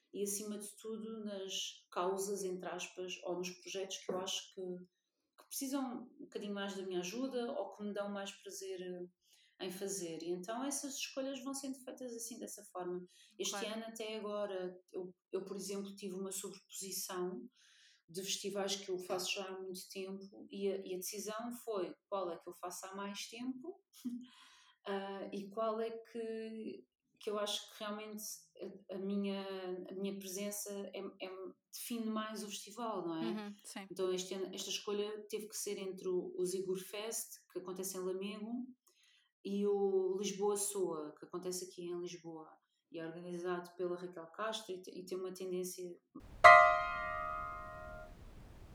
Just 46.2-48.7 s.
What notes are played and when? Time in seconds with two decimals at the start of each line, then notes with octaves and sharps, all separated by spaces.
46.44 D#5 F5 C6 D6 D#6 B6